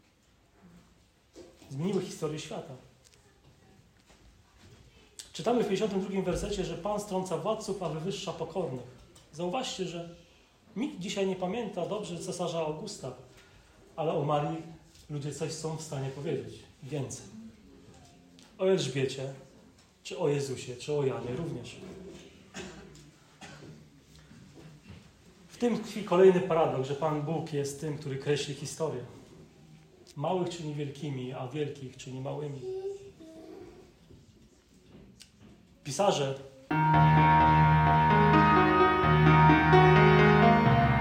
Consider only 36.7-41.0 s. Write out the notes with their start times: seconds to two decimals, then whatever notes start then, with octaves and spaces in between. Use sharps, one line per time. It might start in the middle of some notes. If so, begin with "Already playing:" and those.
36.71 D#3
36.94 D#2
37.17 D#3
37.40 D#2
37.64 D#2
37.86 D#2
38.10 G#3
38.33 D#4
38.56 F#4
38.80 F#4
39.03 D#2
39.26 D#3
39.49 D#3
39.73 F#4
39.96 G#3
40.19 G#3
40.42 A#3
40.66 C#2